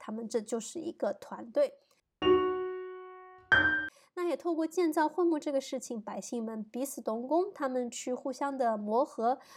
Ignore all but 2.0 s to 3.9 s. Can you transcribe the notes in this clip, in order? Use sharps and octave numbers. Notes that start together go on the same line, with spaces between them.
F#4 F7
G6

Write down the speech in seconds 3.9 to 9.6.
那也透过建造会墓这个事情，百姓们彼此同工，他们去互相的磨合、